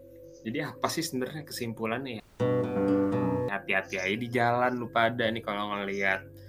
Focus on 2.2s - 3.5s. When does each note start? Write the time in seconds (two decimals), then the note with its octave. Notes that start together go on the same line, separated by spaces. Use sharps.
2.40 G2 B2
2.63 B2
2.76 G2
2.88 D4
3.12 G2 B2
3.22 F#2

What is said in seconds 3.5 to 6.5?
Hati-hati aja di jalan lu pada nih kalau ngelihat